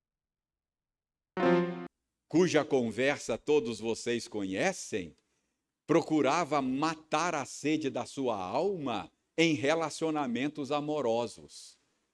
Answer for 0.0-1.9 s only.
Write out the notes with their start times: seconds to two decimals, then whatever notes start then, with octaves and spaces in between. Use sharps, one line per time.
1.37 F#3
1.40 F4
1.43 C4
1.46 F3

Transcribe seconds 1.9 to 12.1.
cuja conversa todos vocês conhecem, procurava matar a sede da sua alma em relacionamentos amorosos.